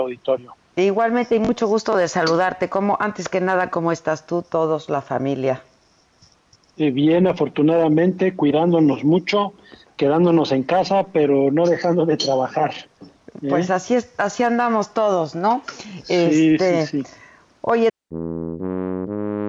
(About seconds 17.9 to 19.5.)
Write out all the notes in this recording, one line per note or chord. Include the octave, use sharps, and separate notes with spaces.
E2
F#2
G#2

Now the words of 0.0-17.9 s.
auditorio. Igualmente y mucho gusto de saludarte. ¿Cómo, antes que nada, ¿cómo estás tú, todos, la familia? Eh, bien, afortunadamente, cuidándonos mucho quedándonos en casa, pero no dejando de trabajar. ¿eh? Pues así es, así andamos todos, ¿no? Sí, este, sí, Oye,